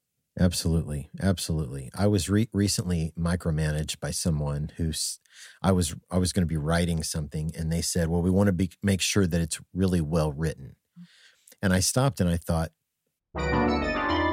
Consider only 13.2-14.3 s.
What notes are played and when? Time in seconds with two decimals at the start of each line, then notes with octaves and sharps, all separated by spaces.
13.34 C#2 D#3 F#3 B4 A#6 D7
13.51 A#2 D3 F#3 A#3 B3 D4
13.66 D2 E4 E6 C#7
13.80 G1 D#5 D#6 A6
13.94 C#4 D4 F4 G4
14.08 E2 D#4 D5 B5 C6 A6